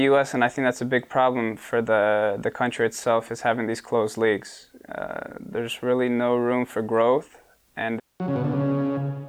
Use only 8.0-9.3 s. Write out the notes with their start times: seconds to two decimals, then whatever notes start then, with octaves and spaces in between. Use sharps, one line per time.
8.20 F#3
8.28 C#3
8.36 B2
8.44 D3
8.52 C#3